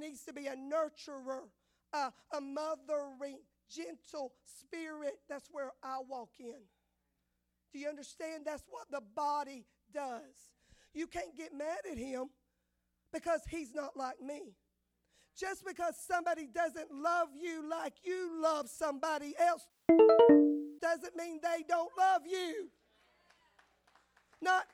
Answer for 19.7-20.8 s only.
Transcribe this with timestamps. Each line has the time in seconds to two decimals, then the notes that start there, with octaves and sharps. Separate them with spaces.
19.89 E4
19.99 A4
20.09 E5
20.19 A#4
20.29 D4